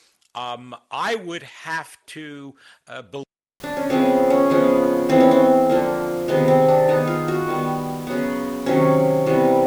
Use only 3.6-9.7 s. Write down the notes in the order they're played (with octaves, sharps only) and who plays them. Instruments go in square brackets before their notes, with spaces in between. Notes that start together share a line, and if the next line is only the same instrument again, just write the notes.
[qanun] D4
C#4
C#3 F3 G#3 B3 C4
C#4
C#3 F3 G#3 B3
E3 G#3 B3 C4
C#4
C4
D3 F3 A#3
C3 D#3 G#3 B3
C4
D4
D#3 G#3 B3 D#4
F4
F#4
D#3 G3 B3
C#3 F#3 B3
C3 D#3 F#3 C#4
C3 E3 G3 B3